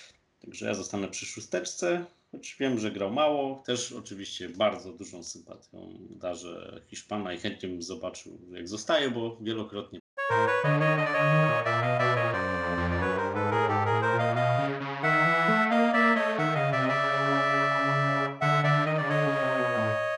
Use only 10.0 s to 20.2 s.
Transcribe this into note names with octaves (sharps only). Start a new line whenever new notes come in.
C#5
A2 A#4 C5
B4 C#5
D3 C#5 D#5
D#3 C#5 D#5
D3 D#5
D5
D3 C#5 D#5
D#3
A#2
A#2 D5 E5
B2 D#5 F5
B2 D5 E5
A#2 C#5 D#5
F#2 C5 D5
F2
F2
D5
F#2 B4 C#5
G2 A#4 C5
G#2 A4 B4
A2 G#4 A#4
G#2 G4 A4
G#4 A#4
A2
A#4 C5
A#2
D#5 F5
B2 D#5 F5
C#3
C#3
D#3 E5 F#5
E3
A3
A#3 D#5 F5
A#3 D5 E5
A3 C#5 D#5
D#3 E5 F#5
C#3 D#5 F5
C3 D5 E5
D#5
C#3 D5 E5
D3 E5 F#5
D3 D5 E5
D#3 D#5
C#3 D5
D3 C#5 D#5
C#3
C3
B2
A2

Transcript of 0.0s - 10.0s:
Także ja zostanę przy szósteczce, choć wiem, że grał mało. Też oczywiście bardzo dużą sympatią darzę Hiszpana i chętnie bym zobaczył, jak zostaje, bo wielokrotnie